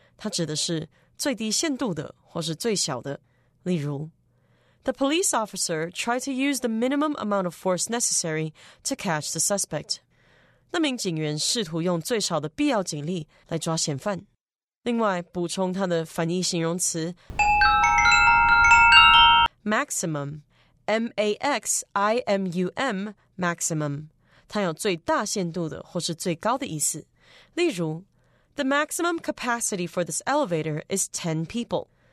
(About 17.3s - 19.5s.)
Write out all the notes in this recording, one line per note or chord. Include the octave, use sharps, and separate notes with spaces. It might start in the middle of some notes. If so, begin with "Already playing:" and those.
G#5 E7
E6 G6
A#5 C#7
C7
F6
E7
A#5
F6
C#7
A#5 E7
E6 G6 F7
A#5 G7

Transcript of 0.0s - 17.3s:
它指的是最低限度的或是最小的。例如，The police officer tried to use the minimum amount of force necessary to catch the suspect. 那名警员试图用最少的必要警力来抓嫌犯。另外，补充它的反义形容词